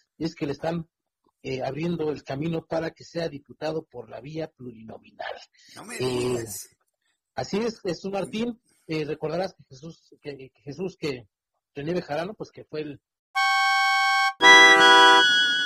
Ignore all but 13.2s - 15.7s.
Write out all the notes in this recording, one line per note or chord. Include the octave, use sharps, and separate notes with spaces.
G5 C#6
E4 G4 B4 G#6 B6
F#6 G#6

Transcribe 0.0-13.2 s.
y es que le están eh, abriendo el camino para que sea diputado por la vía plurinominal. No me digas. Eh, así es, Jesús Martín, eh, recordarás que Jesús, que, Jesús, que René Bejarano, pues que fue